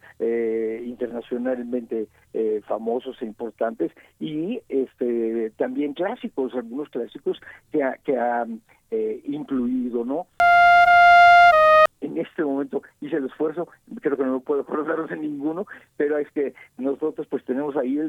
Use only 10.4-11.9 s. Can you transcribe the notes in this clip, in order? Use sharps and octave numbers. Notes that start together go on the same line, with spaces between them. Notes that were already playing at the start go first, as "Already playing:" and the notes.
Already playing: F5
F5
D#5